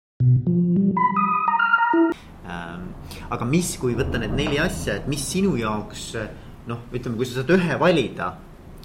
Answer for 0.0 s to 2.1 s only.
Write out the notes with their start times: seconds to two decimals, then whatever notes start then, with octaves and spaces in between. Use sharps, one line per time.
0.20 B2
0.47 F3
0.76 G3
0.97 B5
1.17 D#6
1.48 A#5
1.59 F6
1.78 A#5
1.93 E4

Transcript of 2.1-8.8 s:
Aga mis, kui võtta need neli asja, et mis sinu jaoks noh, ütleme, kui sa saad ühe valida